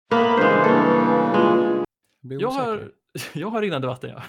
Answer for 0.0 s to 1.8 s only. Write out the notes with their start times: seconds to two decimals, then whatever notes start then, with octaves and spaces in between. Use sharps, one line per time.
0.11 A2 A#3 B3 B5
0.37 G2 C#3 E3 G#3 D4 C5
0.64 A#3 C#4 A4
1.34 G#3 F4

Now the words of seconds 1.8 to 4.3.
Jag har, jag har rinnande vatten, ja.